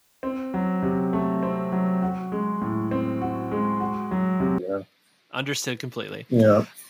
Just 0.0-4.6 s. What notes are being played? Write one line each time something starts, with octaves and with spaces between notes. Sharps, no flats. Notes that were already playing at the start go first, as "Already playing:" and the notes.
C4
F#3
C3
A3
C4
F#3
F#4
G#3
A2
C4
F#4
G#3
F#4
F#3
C3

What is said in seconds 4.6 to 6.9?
You know. Understood completely. Yeah.